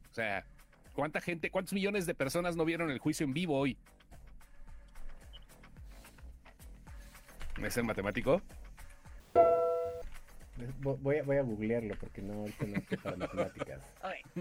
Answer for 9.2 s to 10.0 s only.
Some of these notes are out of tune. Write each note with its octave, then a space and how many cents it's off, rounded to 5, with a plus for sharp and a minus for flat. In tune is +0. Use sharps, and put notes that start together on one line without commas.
B4 +0 E5 +25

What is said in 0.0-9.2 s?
O sea, ¿cuánta gente, cuántos millones de personas no vieron el juicio en vivo hoy? ¿Es el matemático?